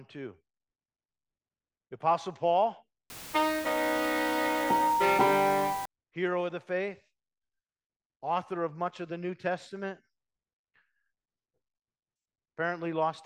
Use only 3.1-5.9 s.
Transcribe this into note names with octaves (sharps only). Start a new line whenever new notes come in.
D#4
B3 C#4 D#4
A#5
C3 F3 G3
D3 G3 G5 B5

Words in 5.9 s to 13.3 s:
hero of the faith, author of much of the New Testament, apparently lost